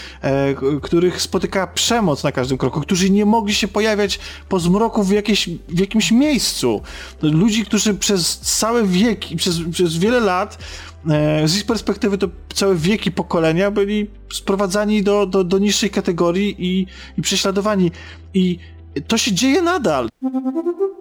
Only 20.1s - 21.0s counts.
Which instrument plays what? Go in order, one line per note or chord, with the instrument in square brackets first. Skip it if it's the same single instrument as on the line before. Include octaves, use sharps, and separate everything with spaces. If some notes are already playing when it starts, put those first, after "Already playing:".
[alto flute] C4
C4
C4
E4
F4
G4